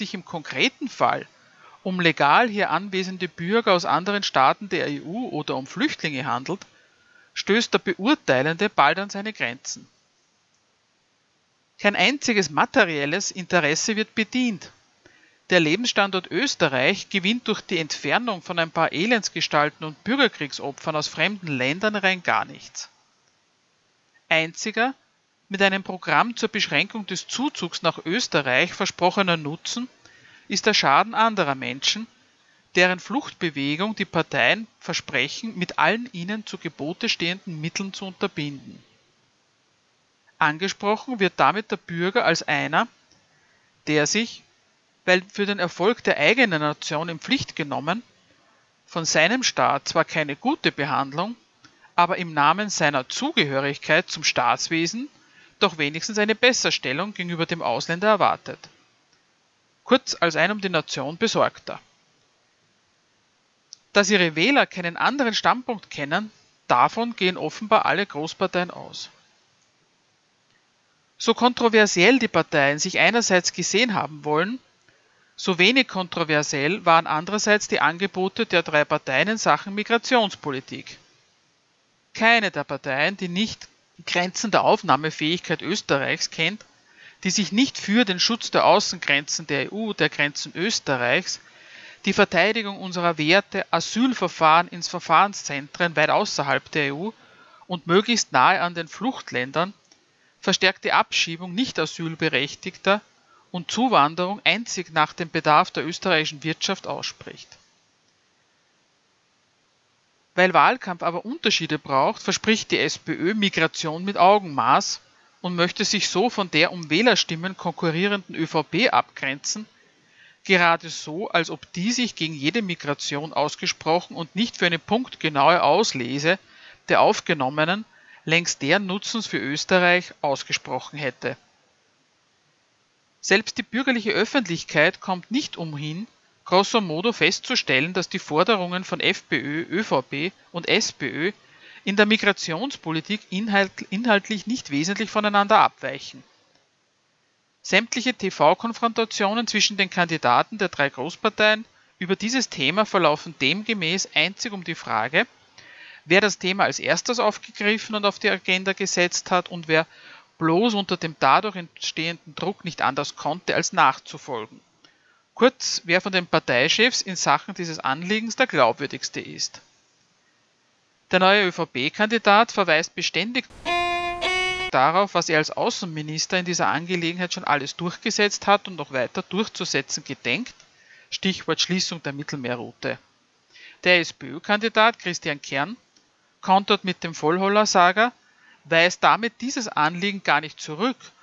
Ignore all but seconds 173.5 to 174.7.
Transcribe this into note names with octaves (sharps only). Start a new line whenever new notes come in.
F4
F#4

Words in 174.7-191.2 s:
darauf, was er als Außenminister in dieser Angelegenheit schon alles durchgesetzt hat und noch weiter durchzusetzen gedenkt, Stichwort Schließung der Mittelmeerroute. Der SPÖ-Kandidat Christian Kern kontert mit dem Vollholler-Sager, weist damit dieses Anliegen gar nicht zurück,